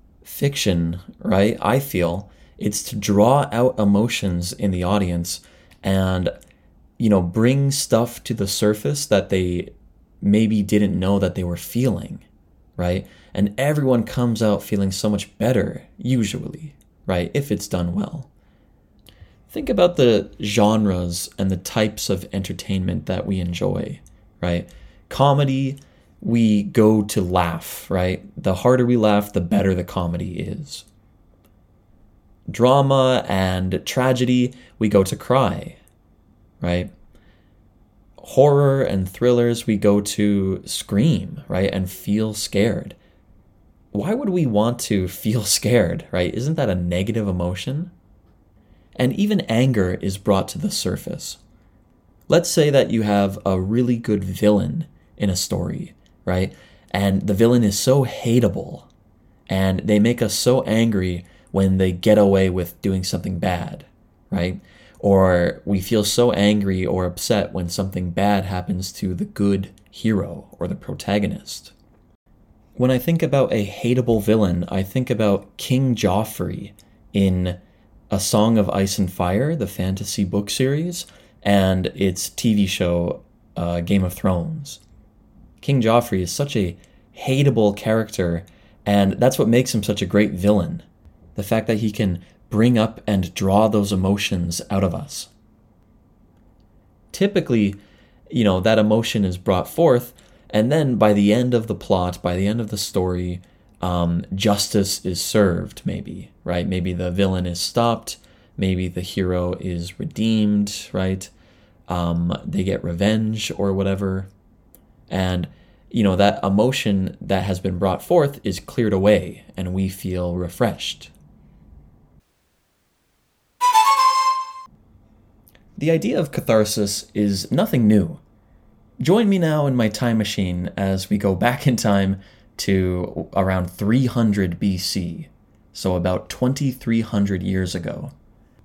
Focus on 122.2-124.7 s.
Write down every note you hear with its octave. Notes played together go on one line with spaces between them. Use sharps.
B5
A5
C#6
C6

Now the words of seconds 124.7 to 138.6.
The idea of catharsis is nothing new. Join me now in my time machine as we go back in time to around 300 BC, so about 2300 years ago,